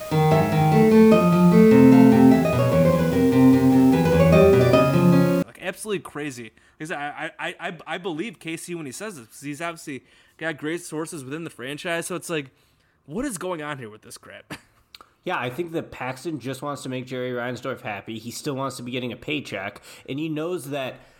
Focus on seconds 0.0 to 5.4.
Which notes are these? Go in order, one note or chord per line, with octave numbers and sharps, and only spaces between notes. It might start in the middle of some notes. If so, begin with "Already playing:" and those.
Already playing: D#5
D#3
G#2 E5
D#3
A3
A3
F3 D#5
F3
A3
C3
A3 F5
C3
E2 E5
D#5
B2
C#5
E2 C#5
C5
E2
B4
C3 A#4
C3
C3
C3
E2 B4
B4
E2
C#5
G3 D#5
B2
D5
C#3 D#5
F3
C#4